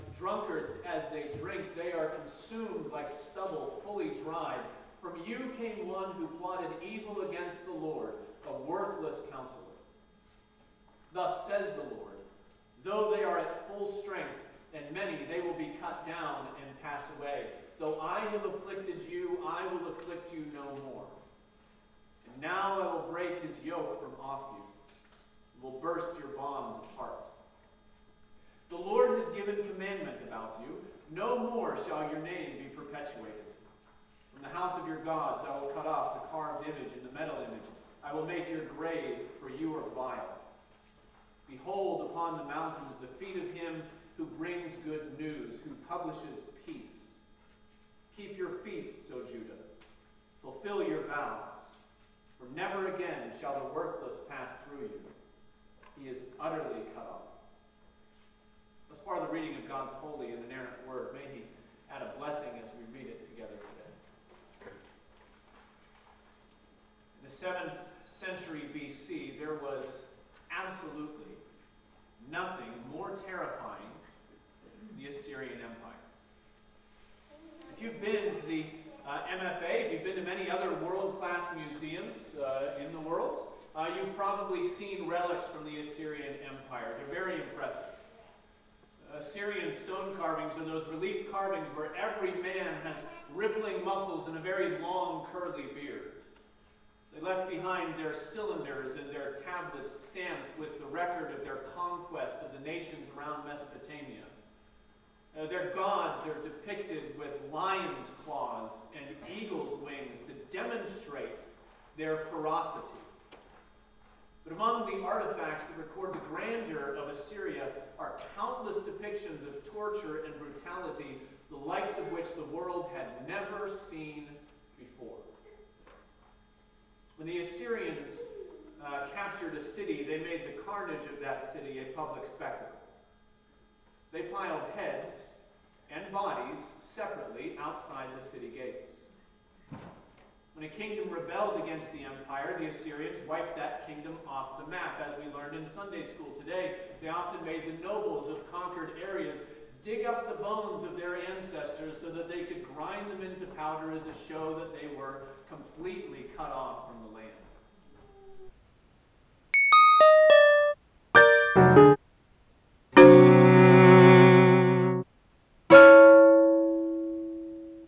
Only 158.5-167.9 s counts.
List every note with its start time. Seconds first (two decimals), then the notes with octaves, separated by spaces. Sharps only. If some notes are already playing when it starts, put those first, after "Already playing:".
159.54 C#7
159.72 D#6
160.01 D#5
160.30 D5
161.15 A#4 D5 D6 G6 A6
161.56 F1 F#3 F#4
161.76 D3 G#4
162.97 C3 F#3 D4 F#4 C5
165.70 E4 C#5 A5 F6